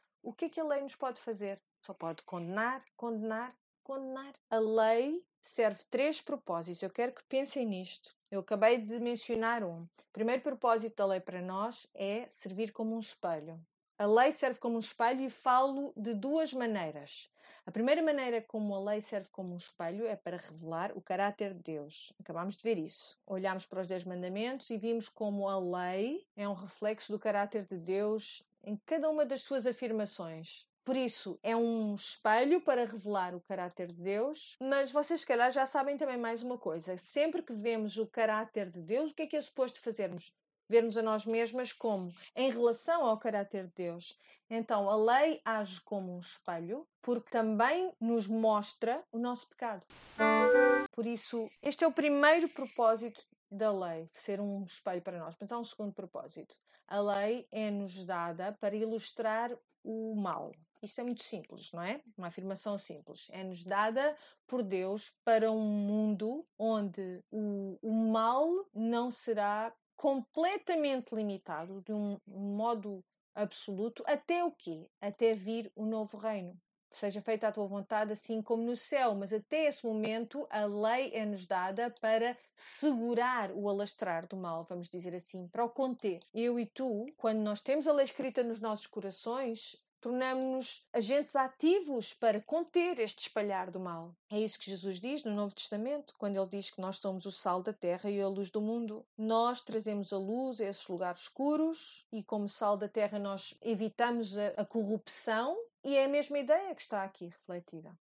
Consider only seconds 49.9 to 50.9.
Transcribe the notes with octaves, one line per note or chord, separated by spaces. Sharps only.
A3 D4
B4
C4 D4 G4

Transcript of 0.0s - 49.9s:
o que é que a lei nos pode fazer? Só pode condenar, condenar, condenar. A lei serve três propósitos. Eu quero que pensem nisto. Eu acabei de mencionar um. O primeiro propósito da lei para nós é servir como um espelho. A lei serve como um espelho e falo de duas maneiras. A primeira maneira como a lei serve como um espelho é para revelar o caráter de Deus. Acabámos de ver isso. Olhámos para os Dez Mandamentos e vimos como a lei é um reflexo do caráter de Deus em cada uma das suas afirmações. Por isso, é um espelho para revelar o caráter de Deus, mas vocês, se calhar, já sabem também mais uma coisa. Sempre que vemos o caráter de Deus, o que é que é suposto fazermos? Vermos a nós mesmas como em relação ao caráter de Deus. Então a lei age como um espelho, porque também nos mostra o nosso pecado.